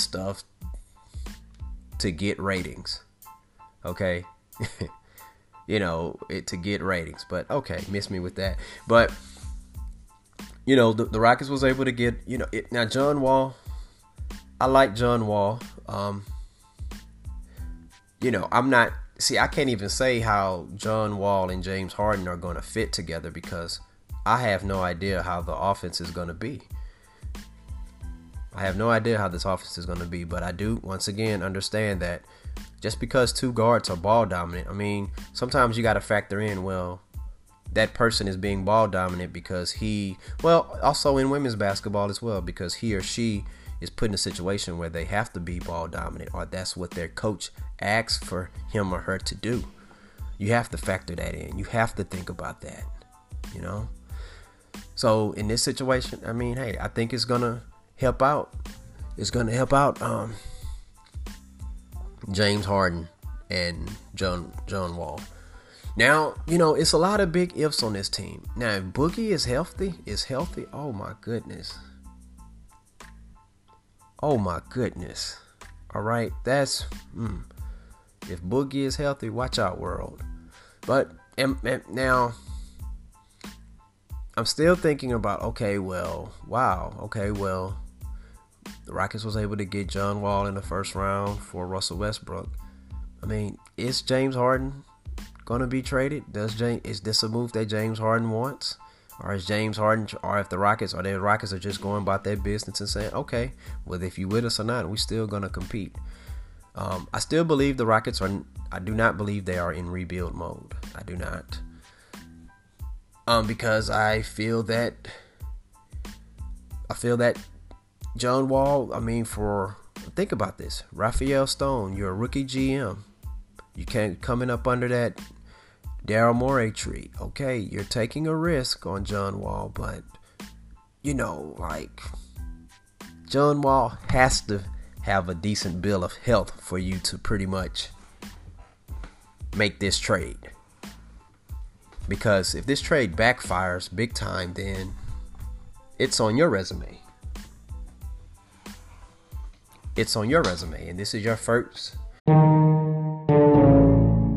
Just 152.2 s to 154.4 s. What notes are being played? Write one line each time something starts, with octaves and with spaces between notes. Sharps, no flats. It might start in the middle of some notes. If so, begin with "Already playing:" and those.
D#3
D3
A1 C#3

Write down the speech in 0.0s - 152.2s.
stuff to get ratings. Okay. you know, it to get ratings. But okay, miss me with that. But you know, the, the Rockets was able to get, you know, it, now John Wall, I like John Wall. Um you know, I'm not see, I can't even say how John Wall and James Harden are going to fit together because I have no idea how the offense is going to be. I have no idea how this offense is going to be, but I do once again understand that just because two guards are ball dominant, I mean, sometimes you got to factor in, well, that person is being ball dominant because he, well, also in women's basketball as well, because he or she is put in a situation where they have to be ball dominant or that's what their coach asks for him or her to do. You have to factor that in. You have to think about that, you know? So in this situation, I mean, hey, I think it's going to help out. It's going to help out um, James Harden and John John Wall. Now, you know, it's a lot of big ifs on this team. Now, if Boogie is healthy, is healthy, oh my goodness. Oh my goodness. All right, that's mm, if Boogie is healthy, watch out, world. But and, and now I'm still thinking about okay, well, wow, okay, well, the Rockets was able to get John Wall in the first round for Russell Westbrook. I mean, is James Harden going to be traded? Does James is this a move that James Harden wants? Or is James Harden, or if the Rockets, or the Rockets are just going about their business and saying, okay, well, if you with us or not, we're still gonna compete. Um, I still believe the Rockets are. I do not believe they are in rebuild mode. I do not. Um, because I feel that. I feel that John Wall, I mean, for think about this, Rafael Stone, you're a rookie GM. You can't coming up under that Daryl Morey treat. Okay, you're taking a risk on John Wall, but you know, like John Wall has to have a decent bill of health for you to pretty much make this trade. Because if this trade backfires big time, then it's on your resume it's on your resume and this is your first